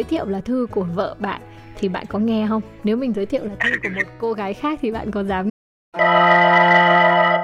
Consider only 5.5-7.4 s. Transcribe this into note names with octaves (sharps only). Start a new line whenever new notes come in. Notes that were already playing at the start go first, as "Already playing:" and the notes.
F3 D#5 E5 B5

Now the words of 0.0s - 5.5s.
thiệu là thư của vợ bạn thì bạn có nghe không? Nếu mình giới thiệu là thư của một cô gái khác thì bạn có dám